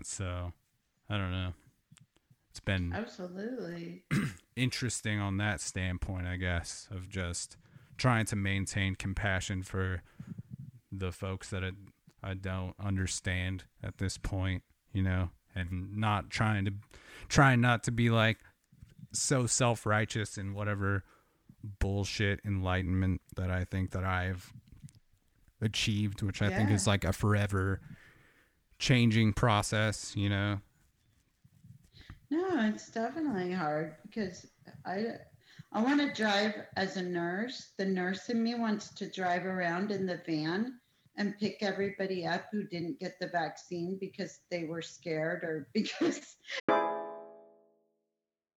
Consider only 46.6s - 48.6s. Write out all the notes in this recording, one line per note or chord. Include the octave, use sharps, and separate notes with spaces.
E4 G#4 C5 D5 D6